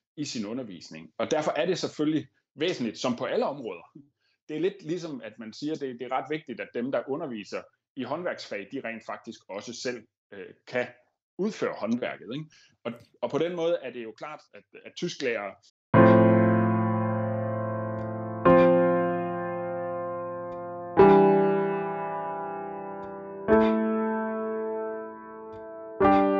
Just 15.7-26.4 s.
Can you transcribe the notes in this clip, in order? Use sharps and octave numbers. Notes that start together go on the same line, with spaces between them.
A2 F3 C4 F4
F3 C4 F4
E3 G3 D4
A3 E4 A4
G3 D4 G4